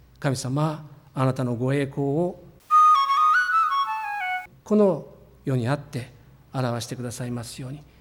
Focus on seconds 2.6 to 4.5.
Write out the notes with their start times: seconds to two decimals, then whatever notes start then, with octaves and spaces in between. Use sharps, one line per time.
2.71 D#6
2.95 C#6
3.08 C#6
3.17 D#6
3.34 F#6
3.52 E6
3.63 D#6
3.70 C#6
3.87 A5
4.04 G#5
4.21 F#5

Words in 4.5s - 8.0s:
この世にあって表してくださいますように。